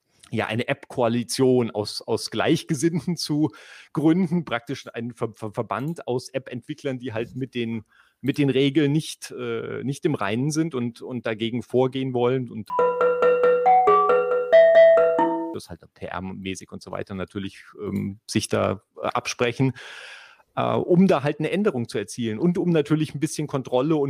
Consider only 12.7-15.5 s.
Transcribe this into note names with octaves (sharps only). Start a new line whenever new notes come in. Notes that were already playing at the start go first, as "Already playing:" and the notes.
Already playing: B5
B4
B4
B4
B4
F#5
G#4
B4
B4
E5
E5
B4
E4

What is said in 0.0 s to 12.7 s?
ja eine App-Koalition aus, aus Gleichgesinnten zu gründen, praktisch einen Ver Ver Verband aus App-Entwicklern, die halt mit den mit den Regeln nicht, äh, nicht im Reinen sind und, und dagegen vorgehen wollen und